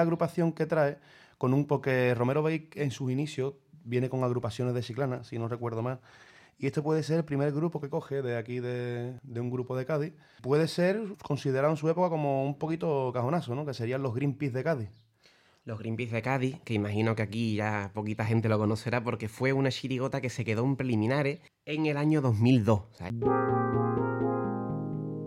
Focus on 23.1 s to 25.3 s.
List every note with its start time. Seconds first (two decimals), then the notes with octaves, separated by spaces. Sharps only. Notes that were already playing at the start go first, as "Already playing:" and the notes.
Already playing: A#2
23.22 G#4
23.25 C4 G4 A#4
23.49 A#2 G4
23.73 A#2 F4 G#4
23.97 C4 G4 A#4
24.20 C4 F4 G#4
24.44 G#3
24.69 D#3
24.93 D#3